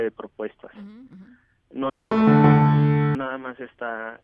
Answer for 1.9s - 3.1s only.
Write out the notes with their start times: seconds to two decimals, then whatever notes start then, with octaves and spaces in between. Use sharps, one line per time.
2.11 A3
2.27 D3
2.44 D3